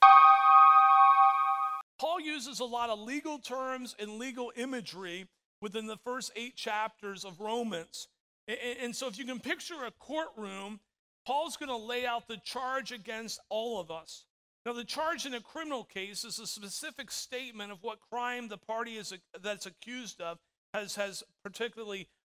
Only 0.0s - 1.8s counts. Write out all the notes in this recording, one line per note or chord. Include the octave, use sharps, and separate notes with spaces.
G5 C#6 D#6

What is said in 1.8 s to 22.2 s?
Paul uses a lot of legal terms and legal imagery within the first eight chapters of Romans. And so, if you can picture a courtroom, Paul's going to lay out the charge against all of us. Now, the charge in a criminal case is a specific statement of what crime the party is, that's accused of has, has particularly